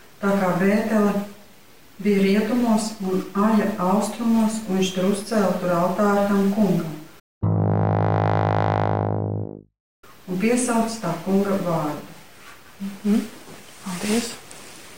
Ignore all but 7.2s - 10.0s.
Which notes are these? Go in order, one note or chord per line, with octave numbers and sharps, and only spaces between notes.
G#1 G#2 E3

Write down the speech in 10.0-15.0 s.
un piesauca tā kunga vārdu. Mhm. Paldies!